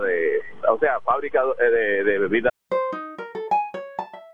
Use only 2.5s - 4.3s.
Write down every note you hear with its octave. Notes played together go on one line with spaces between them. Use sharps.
C5
D#4
A#4
A4
G#5
C#5
A5
E5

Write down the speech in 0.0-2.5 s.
de, o sea, fábrica de, de bebida